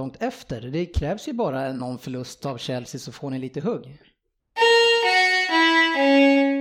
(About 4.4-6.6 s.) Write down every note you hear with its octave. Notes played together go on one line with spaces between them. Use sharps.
A#4
F#4
E4
C#4